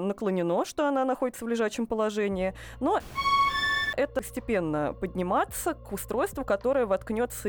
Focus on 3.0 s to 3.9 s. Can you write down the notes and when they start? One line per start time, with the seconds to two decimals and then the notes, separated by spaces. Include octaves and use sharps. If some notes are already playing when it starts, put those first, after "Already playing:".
3.19 C#6
3.53 A6